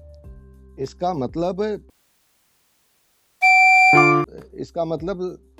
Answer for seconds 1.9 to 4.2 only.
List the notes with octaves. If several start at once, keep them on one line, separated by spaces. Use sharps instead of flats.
F#5 D7
D3 F4 D6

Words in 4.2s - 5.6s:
इसका मतलब